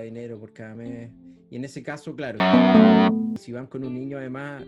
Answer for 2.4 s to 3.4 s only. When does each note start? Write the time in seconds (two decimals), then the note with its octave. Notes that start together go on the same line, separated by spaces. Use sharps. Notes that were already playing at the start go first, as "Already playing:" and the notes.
Already playing: F#2
2.53 B3
2.74 A3